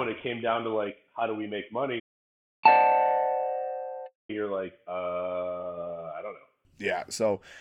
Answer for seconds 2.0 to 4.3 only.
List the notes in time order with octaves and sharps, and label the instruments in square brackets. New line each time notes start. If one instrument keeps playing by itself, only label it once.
[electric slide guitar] C5 D5 D#5 F#5 A5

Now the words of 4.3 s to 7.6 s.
You're like, uh, I don't know. Yeah, so